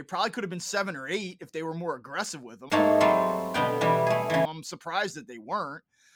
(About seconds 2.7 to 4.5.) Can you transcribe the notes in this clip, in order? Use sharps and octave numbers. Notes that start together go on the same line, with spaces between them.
G#2 A3 A#3 D#4 C#5 A5
F#3 G3 C4 F4 A4 C6
B2 D3 B3 G5
B2 E3 G3
A3 G#4
C#3 E3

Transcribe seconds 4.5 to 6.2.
I'm surprised that they weren't.